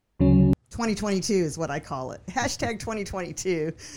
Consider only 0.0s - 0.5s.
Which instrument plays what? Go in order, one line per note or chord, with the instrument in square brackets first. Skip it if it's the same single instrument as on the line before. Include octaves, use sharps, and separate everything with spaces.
[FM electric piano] D2 C#3 F#3 C#4